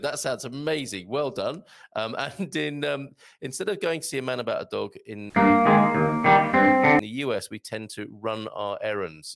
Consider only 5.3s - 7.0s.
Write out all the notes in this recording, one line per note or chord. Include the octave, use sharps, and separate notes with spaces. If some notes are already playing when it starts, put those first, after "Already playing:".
G2 A#3
D#3 G#3
D#2
D#3 G3
G2 C4
D3